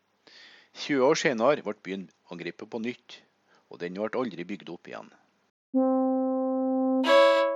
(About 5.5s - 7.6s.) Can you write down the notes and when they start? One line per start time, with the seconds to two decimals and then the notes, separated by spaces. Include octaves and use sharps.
5.74 C4
7.04 E4 C#5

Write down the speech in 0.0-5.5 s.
20 år senere ble byen angrepet på nytt, og den ble aldri bygd opp igjen.